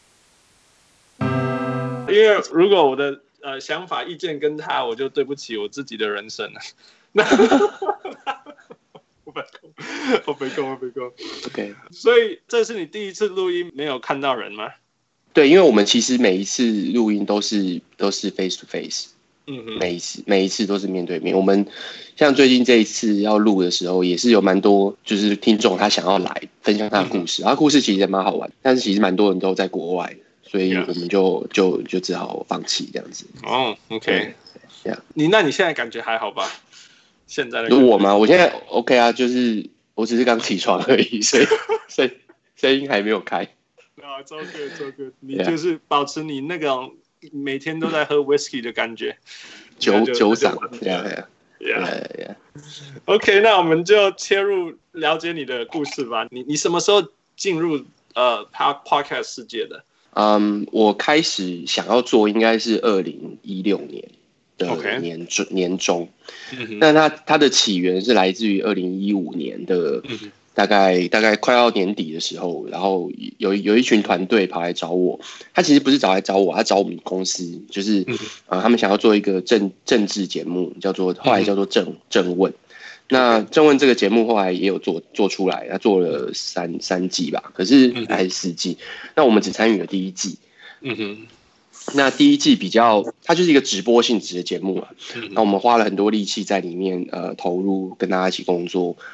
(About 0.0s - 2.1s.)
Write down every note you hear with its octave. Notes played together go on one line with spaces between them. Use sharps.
C3 B3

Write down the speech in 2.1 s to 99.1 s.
因为如果我的呃想法意见跟他，我就对不起我自己的人生了。那我没空，我没空。OK，所以这是你第一次录音没有看到人吗？对，因为我们其实每一次录音都是都是 face to face，每一次每一次都是面对面。我们像最近这一次要录的时候，也是有蛮多就是听众他想要来分享他的故事，然后故事其实也蛮好玩，但是其实蛮多人都在国外，所以我们就就就只好放弃这样子。哦，OK，这样，你那你现在感觉还好吧？现在的我吗？我现在 OK 啊，就是我只是刚起床而已，所以 所以声音还没有开。啊，周哥，周哥，你就是保持你那个 每天都在喝 whisky 的感觉，酒酒嗓。对呀对呀，OK，那我们就切入了解你的故事吧。你你什么时候进入 呃 Podcast 世界的？嗯、um,，我开始想要做应该是二零一六年。的年.年中，那它它的起源是来自于二零一五年的大概大概快要年底的时候，然后有有一群团队跑来找我，他其实不是找来找我，他找我们公司，就是啊、呃，他们想要做一个政政治节目，叫做后来叫做政政问。那政问这个节目后来也有做做出来，他做了三三季吧，可是还是四季。那我们只参与了第一季。嗯哼。那第一季比较，它就是一个直播性质的节目嘛。那我们花了很多力气在里面，呃，投入跟大家一起工作。